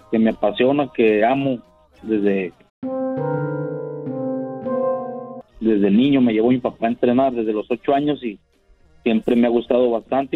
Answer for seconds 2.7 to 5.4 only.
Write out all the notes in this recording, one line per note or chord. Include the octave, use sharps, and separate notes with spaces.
C4
D3 A#4 B4
D3 D#3
C3 C4
A#3 B3 C5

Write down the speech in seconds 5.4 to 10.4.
desde niño. Me llevó mi papá a entrenar desde los ocho años y siempre me ha gustado bastante.